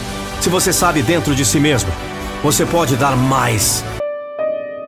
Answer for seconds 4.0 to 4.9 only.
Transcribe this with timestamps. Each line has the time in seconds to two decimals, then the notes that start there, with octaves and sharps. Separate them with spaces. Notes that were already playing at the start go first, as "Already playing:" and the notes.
Already playing: D5
4.39 D#5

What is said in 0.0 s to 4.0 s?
Se você sabe dentro de si mesmo, você pode dar mais.